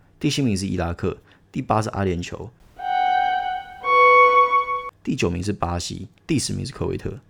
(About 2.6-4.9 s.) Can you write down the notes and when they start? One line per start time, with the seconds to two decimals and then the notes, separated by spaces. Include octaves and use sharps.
2.81 F#5 G5
3.84 B4 C#6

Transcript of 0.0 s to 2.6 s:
第七名是伊拉克，第八是阿联酋。